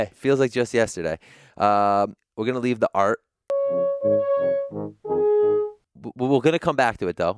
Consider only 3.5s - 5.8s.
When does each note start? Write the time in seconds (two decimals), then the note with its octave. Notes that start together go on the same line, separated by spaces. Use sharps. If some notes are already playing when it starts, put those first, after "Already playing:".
Already playing: C#5
3.68 F2 C#3
4.02 G#2 D#3 C#5
4.37 F2 C3 D#3
4.72 G#2 D#3
5.06 F2 D#3 G#4
5.41 G#2 D#3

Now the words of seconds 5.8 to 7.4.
We're gonna come back to it though.